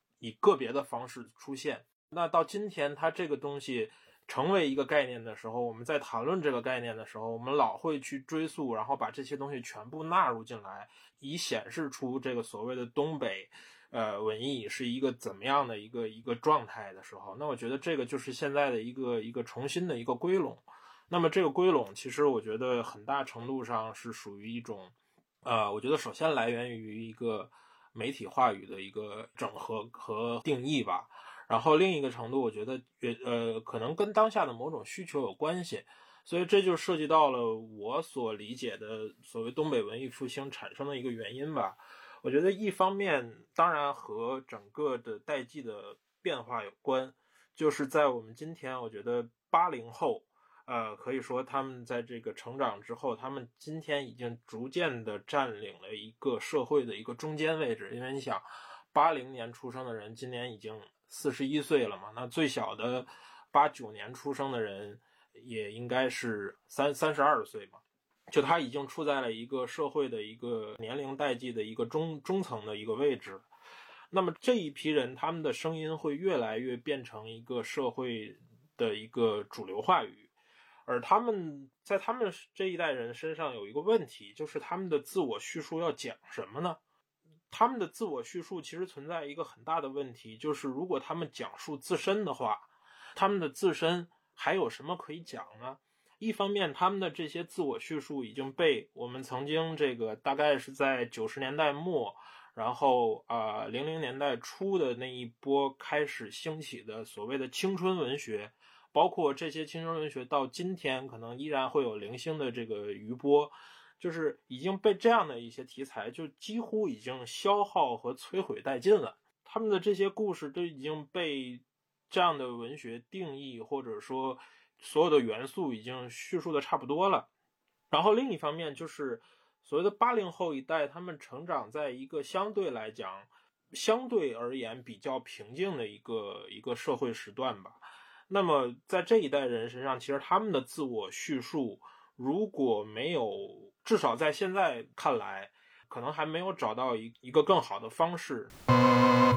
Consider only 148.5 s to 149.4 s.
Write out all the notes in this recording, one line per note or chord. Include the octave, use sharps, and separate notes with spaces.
B2 C5